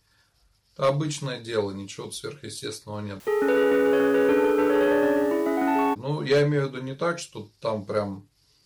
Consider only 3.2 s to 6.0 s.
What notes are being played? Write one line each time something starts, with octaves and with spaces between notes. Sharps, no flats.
G#4 A4
C#4
B4
G#4
C#4 B4
G#4
C#5
C#4
G#4 B4
D4 A4
G#4 A4
D4 B4
C#5
G#4
C#5
D4 D5
C#4 D5
G#4
E4
C#4 E5
F#5
C#4
A5
G#4 C#6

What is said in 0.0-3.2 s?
Это обычное дело, ничего сверхъестественного нет.